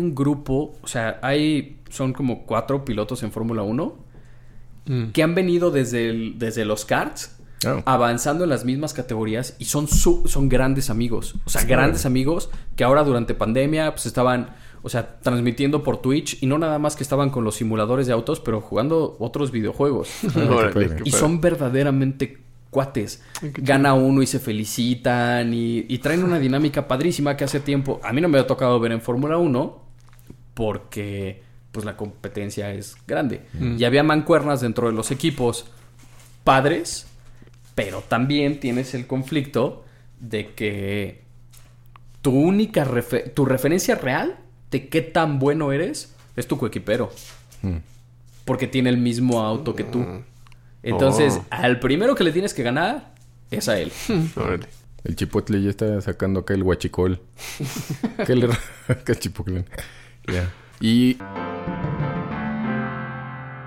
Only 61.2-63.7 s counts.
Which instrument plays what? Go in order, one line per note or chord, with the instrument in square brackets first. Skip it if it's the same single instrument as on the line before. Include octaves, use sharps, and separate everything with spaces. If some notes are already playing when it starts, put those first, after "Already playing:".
Already playing: [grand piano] G2
F3 C4 A4
[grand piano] G2 [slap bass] F3
[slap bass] D3
[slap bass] D3 [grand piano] F3 C4 A4
[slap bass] F3
[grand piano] D2 [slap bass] A3
[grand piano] C3 F3 C4 G4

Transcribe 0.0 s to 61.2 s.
un grupo, o sea, hay, son como cuatro pilotos en Fórmula 1 Mm. que han venido desde, el- desde los karts, Ah. avanzando en las mismas categorías y son, su- son grandes amigos. O sea, grandes amigos que ahora durante pandemia pues estaban, o sea, transmitiendo por Twitch y no nada más que estaban con los simuladores de autos, pero jugando otros videojuegos. Y son verdaderamente cuates. Gana uno y se felicitan y, y traen una dinámica padrísima que hace tiempo a mí no me ha tocado ver en Fórmula 1 porque pues la competencia es grande. Mm. Y había mancuernas dentro de los equipos padres, pero también tienes el conflicto de que tu única tu referencia real de qué tan bueno eres es tu coequipero. Mm. Porque tiene el mismo auto que tú. Entonces, Oh. al primero que le tienes que ganar es a él. Órale. El chipotle ya está sacando acá el guachicol. ¿Qué le qué chipotle? Ya. Y,